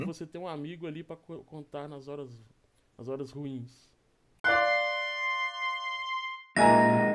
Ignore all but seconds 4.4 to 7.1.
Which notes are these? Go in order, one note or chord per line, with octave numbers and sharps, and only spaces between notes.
D5 F5 C6 F#6
A#2 G#3 A#3 D#4 E5 G#5 A#5 A#6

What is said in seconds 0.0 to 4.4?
você tem um amigo ali para contar nas horas, nas horas ruins.